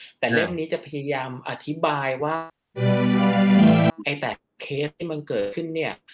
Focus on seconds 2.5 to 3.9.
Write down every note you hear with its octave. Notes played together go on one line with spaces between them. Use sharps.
B2 G3 B4 D5
D5 F5
A2 E3 A3 E5 G5